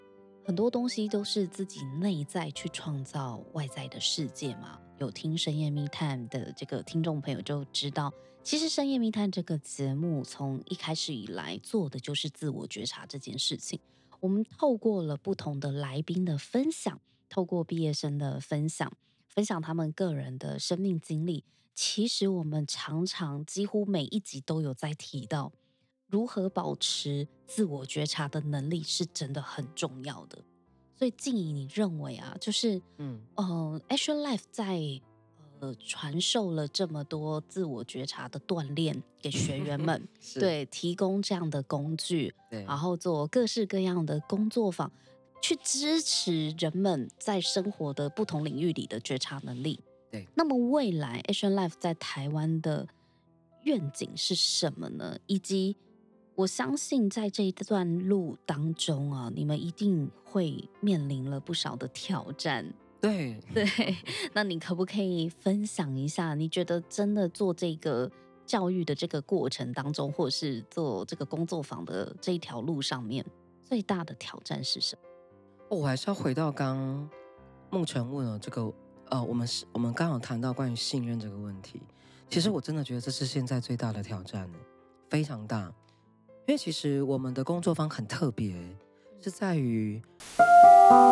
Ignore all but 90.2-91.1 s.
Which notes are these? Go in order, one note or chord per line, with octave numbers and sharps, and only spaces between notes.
F5
G4
B3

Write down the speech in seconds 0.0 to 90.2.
很多东西都是自己内在去创造外在的世界嘛。有听深夜密探的这个听众朋友就知道，其实深夜密探这个节目从一开始以来做的就是自我觉察这件事情。我们透过了不同的来宾的分享，透过毕业生的分享，分享他们个人的生命经历。其实我们常常几乎每一集都有在提到。如何保持自我觉察的能力是真的很重要的，所以静怡，你认为啊，就是嗯。呃，Action Life 在 呃传授了这么多自我觉察的锻炼给学员们，对，提供这样的工具，对。然后做各式各样的工作坊，去支持人们在生活的不同领域里的觉察能力。对，那么未来 Action Life 在台湾的 愿景是什么呢？以及我相信在这一段路当中啊，你们一定会面临了不少的挑战。对 对，那你可不可以分享一下？你觉得真的做这个教育的这个过程当中，或者是做这个工作坊的这一条路上面，最大的挑战是什么？我还是要回到刚梦辰问了这个，呃，我们是我们刚好谈到关于信任这个问题。其实我真的觉得这是现在最大的挑战，非常大。因为其实我们的工作坊很特别，是在于